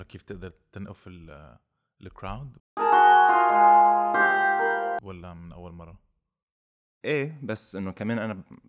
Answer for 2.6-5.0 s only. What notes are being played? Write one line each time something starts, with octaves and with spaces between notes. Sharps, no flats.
G#4 A#4 A5
F#4 C6
F4 G#5
G#3
G4 C5 F5
A#4 B5